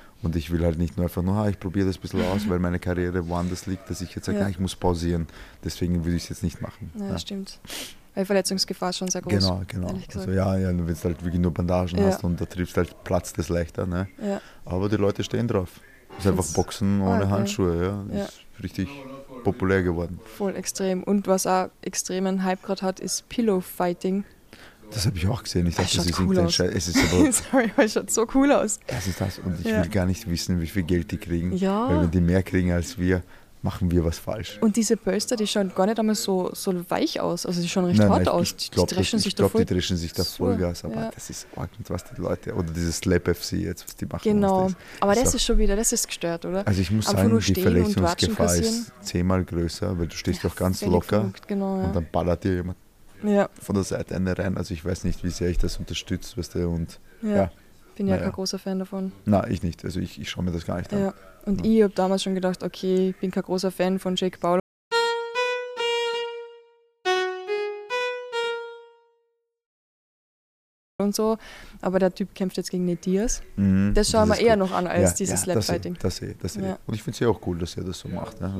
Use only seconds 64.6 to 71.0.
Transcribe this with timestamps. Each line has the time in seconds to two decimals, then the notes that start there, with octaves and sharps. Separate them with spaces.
64.92 A#4
65.35 B4
65.77 A#4
67.06 F#4
67.48 G#4
67.90 B4
68.33 A#4